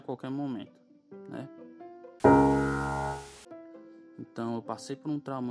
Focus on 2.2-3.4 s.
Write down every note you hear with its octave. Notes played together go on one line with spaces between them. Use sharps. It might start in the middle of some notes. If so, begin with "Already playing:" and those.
C#2 A#4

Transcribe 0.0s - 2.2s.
qualquer momento, né?